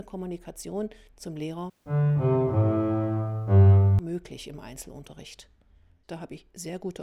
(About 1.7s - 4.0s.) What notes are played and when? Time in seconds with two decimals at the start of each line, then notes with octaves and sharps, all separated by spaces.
1.87 D3
2.19 C3
2.50 A2
3.47 G2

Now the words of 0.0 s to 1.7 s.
Kommunikation zum Lehrer